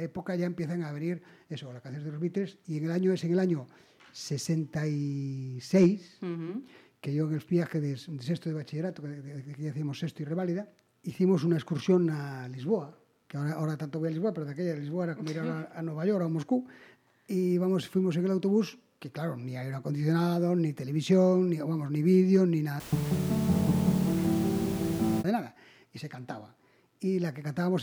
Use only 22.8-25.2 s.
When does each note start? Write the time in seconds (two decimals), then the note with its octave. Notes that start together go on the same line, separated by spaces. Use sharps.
22.92 D3
23.11 F#2
23.30 A3
23.49 F#1
23.68 D3
23.87 F#2
24.06 E3
24.24 A2
24.43 G3
24.62 A1
24.80 E3
24.99 A2